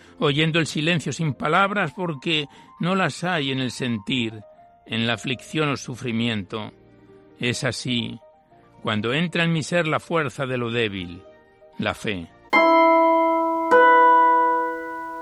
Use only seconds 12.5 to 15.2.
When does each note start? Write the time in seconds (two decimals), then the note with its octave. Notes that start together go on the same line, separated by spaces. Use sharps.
12.53 E4 C6
13.71 B4